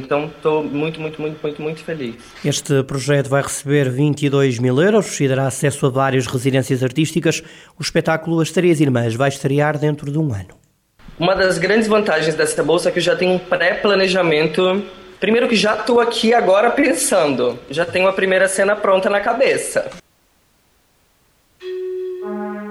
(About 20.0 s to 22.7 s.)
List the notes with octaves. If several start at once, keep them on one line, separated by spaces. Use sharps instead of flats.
F#4
G#3